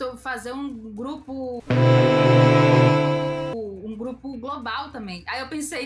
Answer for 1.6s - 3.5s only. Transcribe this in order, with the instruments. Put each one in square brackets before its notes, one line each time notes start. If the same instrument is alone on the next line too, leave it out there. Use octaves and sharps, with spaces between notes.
[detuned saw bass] B2 [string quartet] D3 C4 E4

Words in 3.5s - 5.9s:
um grupo global também. Aí eu pensei